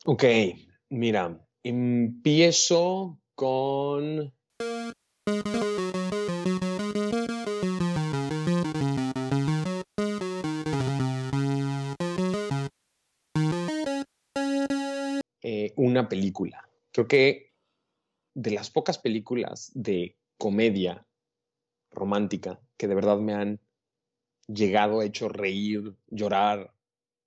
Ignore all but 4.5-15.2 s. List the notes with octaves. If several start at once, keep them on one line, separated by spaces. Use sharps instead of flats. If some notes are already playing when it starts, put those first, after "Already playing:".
A#3
G#3
G#3
A#3
G#3
F#3
F#3
G#3
F3
F#3
F#3
G#3
G#3
A#3
A#3
G#3
F#3
F3
D#3
C#3
D#3
F3
D#3
D#3
C#3
C3
C3
C#3
D#3
F#3
G#3
F#3
D#3
D#3
C#3
C3
C#3
C3
C#3
F3
F#3
G#3
C#3
D#3
F3
D#4
C#4
C#4
C#4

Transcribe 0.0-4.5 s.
Ok, mira, empiezo con